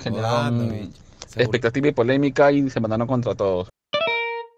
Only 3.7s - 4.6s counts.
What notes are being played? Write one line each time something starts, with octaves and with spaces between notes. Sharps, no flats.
D5
E5
A#4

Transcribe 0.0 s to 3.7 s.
generaron expectativa y polémica y se mandaron contra todos,